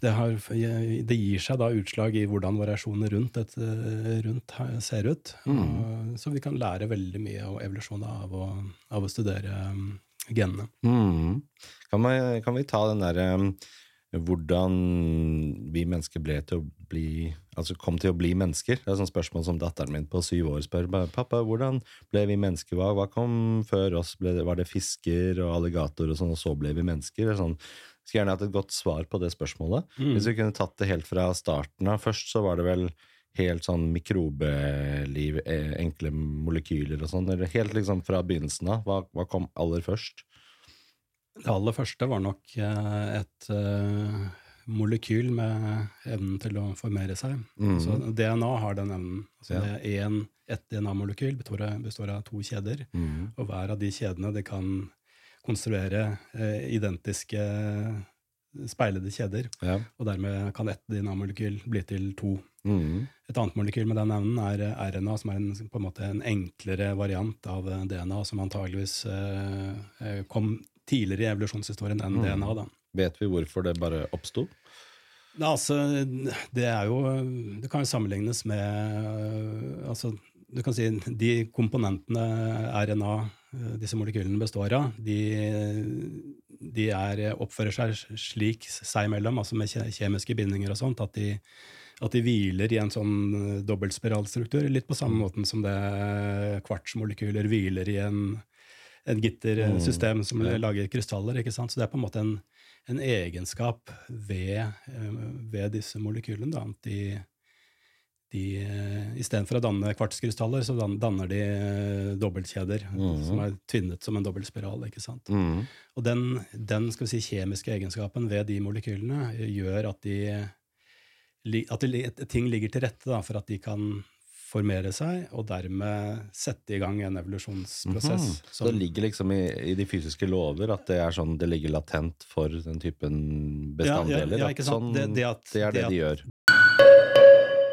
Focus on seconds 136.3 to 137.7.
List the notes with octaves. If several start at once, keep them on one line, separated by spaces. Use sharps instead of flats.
F#6
C#5
C#5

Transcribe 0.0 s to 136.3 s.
Det, har, det gir seg da utslag i hvordan variasjonene rundt, et, rundt ser ut. Og, så vi kan lære veldig mye av evolusjonen av å, av å studere um, genene. Mm. Kan, man, kan vi ta den derre hvordan vi mennesker ble til å bli Altså kom til å bli mennesker? Det er et spørsmål som datteren min på syv år spør. 'Pappa, hvordan ble vi mennesker? Hva, kom før oss? Var det fisker og alligator og sånn, og så ble vi mennesker?' Det er Sånn, skulle gjerne hatt et godt svar på det spørsmålet. Hvis vi kunne tatt det helt fra starten av. Først så var det vel helt sånn mikrobeliv, eh, enkle molekyler og sånn. Eller helt liksom fra begynnelsen av. Hva, hva kom aller først? Det aller første var nok eh, et eh, molekyl med evnen til å formere seg. Så DNA har den evnen. Altså Ja. en, Et DNA-molekyl består, består av to kjeder, og hver av de kjedene det kan konstruere eh, identiske speilede kjeder. Ja. Og dermed kan ett DNA-molekyl bli til to. Mm. Et annet molekyl med den evnen er eh, RNA, som er en, på en måte en enklere variant av eh, DNA, som antageligvis eh, eh, kom tidligere i evolusjonshistorien enn DNA. da. Vet vi hvorfor det bare oppsto? Altså, det er jo Det kan jo sammenlignes med altså, Du kan si de komponentene RNA, øh, disse molekylene, består av, de, de er, oppfører seg slik seg imellom, altså med kjemiske bindinger og sånt, at de, at de hviler i en sånn øh, dobbeltspiralstruktur, litt på samme måten som det kvartsmolekyler hviler i en, en gittersystem som lager krystaller. ikke sant? Så det er på en måte en, en egenskap ved, eh, ved disse molekylene. Da, at de, de eh, Istedenfor å danne kvartskrystaller, så danner de dobbeltkjeder mm -hmm. som er tvinnet som en dobbeltspiral. ikke sant? Mm. Og den, den si, kjemiske egenskapen ved de molekylene gjør at, de, at de, ting ligger til rette da, for at de kan formere seg, og dermed sette i gang en evolusjonsprosess. Mhm. Så det ligger liksom i, i, de fysiske lover at det er sånn det ligger latent for den typen bestanddeler? Ja, ja, ja sånn, det, det, at, det, er det, at, de gjør?